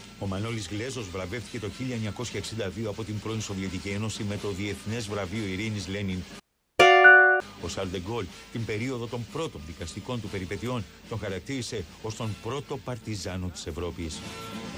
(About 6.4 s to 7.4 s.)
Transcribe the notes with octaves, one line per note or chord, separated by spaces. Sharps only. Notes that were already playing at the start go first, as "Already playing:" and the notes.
F#4 D5 F5
F#6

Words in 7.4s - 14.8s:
Ο Σαρντεγκόλ την περίοδο των πρώτων δικαστικών του περιπετειών τον χαρακτήρισε ως τον πρώτο παρτιζάνο της Ευρώπης.